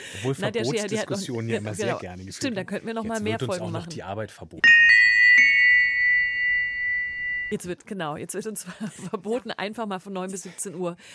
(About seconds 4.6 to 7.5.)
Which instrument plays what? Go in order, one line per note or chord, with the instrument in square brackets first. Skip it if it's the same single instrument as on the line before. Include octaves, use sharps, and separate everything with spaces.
[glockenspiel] A#6 D#7 [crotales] F7
[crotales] B6
[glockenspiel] C#7